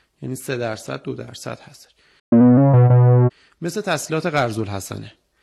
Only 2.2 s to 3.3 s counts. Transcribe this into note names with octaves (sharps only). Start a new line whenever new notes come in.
A#2
B2
C#3
B2
B2